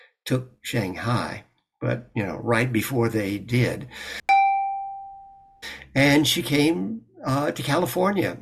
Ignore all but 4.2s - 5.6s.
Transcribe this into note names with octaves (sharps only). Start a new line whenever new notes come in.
G5